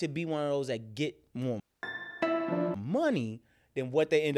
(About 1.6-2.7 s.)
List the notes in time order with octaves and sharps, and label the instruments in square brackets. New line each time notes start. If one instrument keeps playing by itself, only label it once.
[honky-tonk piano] A6
[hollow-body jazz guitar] E4 C#5 E5
[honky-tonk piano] F3 D4